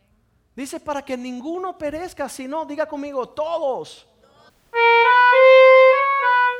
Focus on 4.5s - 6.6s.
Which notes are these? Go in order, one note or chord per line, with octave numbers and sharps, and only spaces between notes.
A#4
B4
C5
C#5
B4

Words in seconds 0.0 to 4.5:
Dice para que ninguno perezca, sino, diga conmigo, todos,